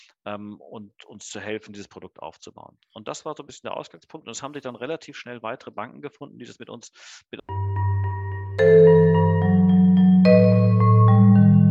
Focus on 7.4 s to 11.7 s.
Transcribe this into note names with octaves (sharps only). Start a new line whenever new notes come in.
G2
G2
G2
G2
E3 A4 C5
G2
G2
F#3
F#3
F#3
A2 B4 D#5
A2
A2
G3
D#3